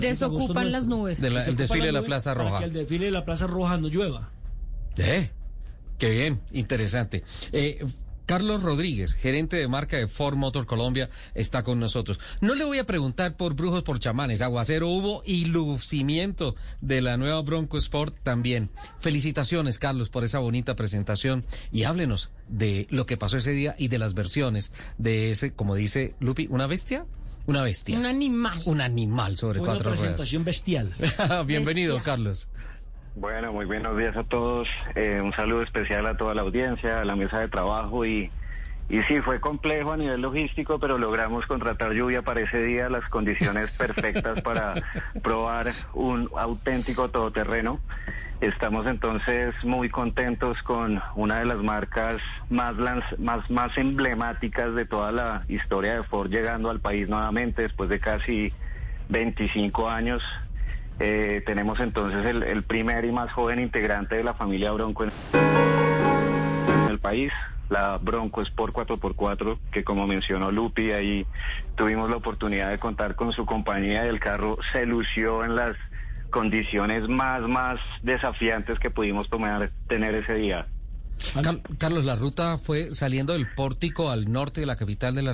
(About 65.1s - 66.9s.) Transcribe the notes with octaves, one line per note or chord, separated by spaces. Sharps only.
D#3 G#3 C#4 B4
A#4 C#5
A#4 C#5
D#3 G#3 C#4
D#3 G#3 C#4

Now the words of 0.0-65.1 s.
al 6 de agosto Desocupan las nuestro. nubes. De la- el desfile de la Plaza para Roja. que el desfile de la Plaza Roja no llueva. Eh, qué bien, interesante. Eh, Carlos Rodríguez, gerente de marca de Ford Motor Colombia, está con nosotros. No le voy a preguntar por brujos, por chamanes, aguacero hubo y lucimiento de la nueva Bronco Sport también. Felicitaciones, Carlos, por esa bonita presentación y háblenos de lo que pasó ese día y de las versiones de ese, como dice Lupi, una bestia, una bestia, Un animal. un animal sobre Fue una cuatro ruedas. presentación bestial. Bienvenido, Bestia. Carlos. Bueno, muy buenos días a todos. Eh, un saludo especial a toda la audiencia, a la mesa de trabajo y, y sí, fue complejo a nivel logístico, pero logramos contratar lluvia para ese día, las condiciones perfectas para probar un auténtico todoterreno. Estamos entonces muy contentos con una de las marcas más, más, más emblemáticas de toda la historia de Ford llegando al país nuevamente después de casi 25 años Eh, tenemos entonces el, el primer y más joven integrante de la familia Bronco en